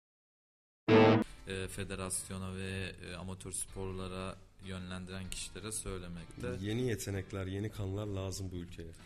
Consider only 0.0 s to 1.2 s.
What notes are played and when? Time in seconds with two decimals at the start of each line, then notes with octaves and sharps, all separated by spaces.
0.89 D#2 A2 D#3 G#3 A#3 B3 E4 A4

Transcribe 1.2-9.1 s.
e, federasyona ve e, amatör sporlara yönlendiren kişilere söylemekte. Yeni yetenekler, yeni kanlar lazım bu ülkeye.